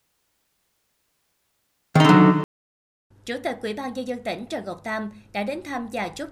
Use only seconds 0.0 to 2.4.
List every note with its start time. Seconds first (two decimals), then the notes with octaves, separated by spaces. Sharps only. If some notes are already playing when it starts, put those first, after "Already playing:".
1.95 D#3
2.00 D#4
2.04 D3
2.09 F#3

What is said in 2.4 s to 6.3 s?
Chủ tịch Ủy ban Nhân dân tỉnh Trần Ngọc Tam đã đến thăm và chúc